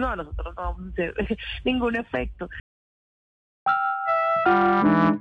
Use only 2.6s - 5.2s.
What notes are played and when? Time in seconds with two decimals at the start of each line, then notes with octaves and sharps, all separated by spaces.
3.66 G5 E6 F6
4.07 E5
4.46 G3 F4 F#5 F6
4.82 E3 G#3 D4 D#4